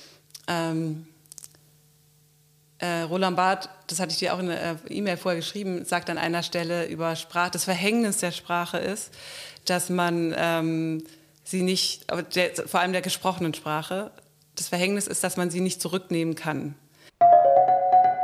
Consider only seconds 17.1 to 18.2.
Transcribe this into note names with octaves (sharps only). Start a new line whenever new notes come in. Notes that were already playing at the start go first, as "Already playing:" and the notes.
F5
D#5
C#5
F#5
F#5
F#5
F#5